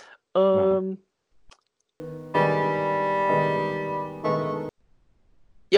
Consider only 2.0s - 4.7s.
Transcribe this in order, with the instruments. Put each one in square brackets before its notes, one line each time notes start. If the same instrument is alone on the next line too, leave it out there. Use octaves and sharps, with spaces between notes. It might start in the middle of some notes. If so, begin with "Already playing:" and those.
Already playing: [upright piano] D#3 B3
[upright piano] D#3 G#3 B3 D#4 G#4 [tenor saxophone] G3
[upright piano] D#3 G#3 B3 D#4 G#4
[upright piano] D#3 G#3 B3 D#4 G#4 [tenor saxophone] A3